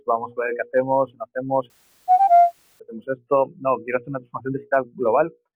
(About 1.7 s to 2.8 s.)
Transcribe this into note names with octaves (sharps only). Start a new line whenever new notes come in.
F#5
G5
F5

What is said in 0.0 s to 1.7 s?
vamos a ver qué hacemos, no hacemos,